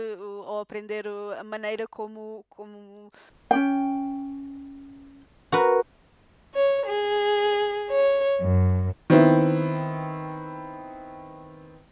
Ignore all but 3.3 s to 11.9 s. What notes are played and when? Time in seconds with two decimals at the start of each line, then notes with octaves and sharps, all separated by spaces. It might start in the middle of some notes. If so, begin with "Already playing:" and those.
3.51 C#4 D4 G5
5.52 F#4 A#4 B4
6.53 C#5
6.85 G#4
7.90 C#5
8.41 F#2
9.10 D#3 B3 C4 E4